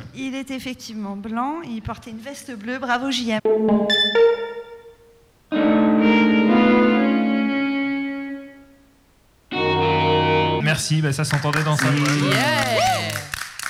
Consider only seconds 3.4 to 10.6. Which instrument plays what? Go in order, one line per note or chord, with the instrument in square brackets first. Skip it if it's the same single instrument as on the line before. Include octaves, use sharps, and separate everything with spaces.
[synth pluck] A3
G#3
A6
A#4
[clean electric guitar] A3 D4 D#4
[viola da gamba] G#3 A#4
B3 F4
C#4
[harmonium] F#2 D#3 D#4 [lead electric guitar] F#4
[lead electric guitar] F4 A#4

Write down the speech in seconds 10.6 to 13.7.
Merci, bah, ça s'entendait dans sa voix. Yeah